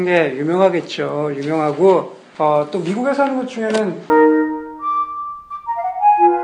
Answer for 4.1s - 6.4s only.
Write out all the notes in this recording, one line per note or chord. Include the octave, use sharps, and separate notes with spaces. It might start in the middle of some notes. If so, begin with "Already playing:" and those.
Already playing: D#4 A#4
D6
D6
A#5
F5
F#5
G#5
F4 B4